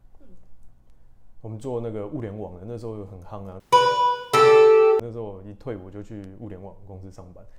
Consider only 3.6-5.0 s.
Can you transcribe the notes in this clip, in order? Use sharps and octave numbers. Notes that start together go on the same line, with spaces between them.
B4
G4 A4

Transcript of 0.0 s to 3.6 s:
嗯，我们做那个物联网的，那时候很夯啊。